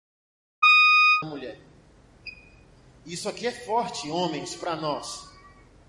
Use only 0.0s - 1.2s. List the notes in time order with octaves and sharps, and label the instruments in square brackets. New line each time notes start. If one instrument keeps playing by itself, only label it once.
[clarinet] D#6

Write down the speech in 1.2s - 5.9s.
mulher. Isso aqui é forte, homens, para nós.